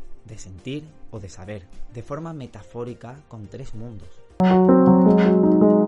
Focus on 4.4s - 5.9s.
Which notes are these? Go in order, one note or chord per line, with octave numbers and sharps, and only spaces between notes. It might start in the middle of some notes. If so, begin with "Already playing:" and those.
Already playing: F#3
F#4
C4
F#3
G#3
F#4
D#4
G#3